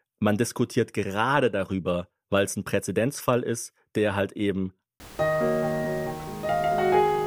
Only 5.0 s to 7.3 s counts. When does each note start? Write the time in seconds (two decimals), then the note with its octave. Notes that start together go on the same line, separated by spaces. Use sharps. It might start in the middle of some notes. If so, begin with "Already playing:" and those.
5.19 D#3 D#5
5.40 F#3 A#3
5.63 D#3
5.84 F#3 A#3
6.06 D#3
6.27 G#3
6.43 D#5
6.49 D#3 F5
6.64 F5
6.71 G#3
6.78 F#4 F#5
6.92 D#3 G#4 G#5